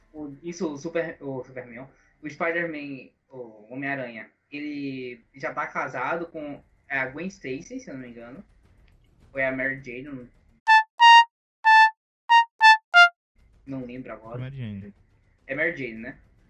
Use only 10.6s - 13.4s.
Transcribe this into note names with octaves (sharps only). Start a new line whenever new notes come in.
A5
A#5
A5
A#5
A5
F5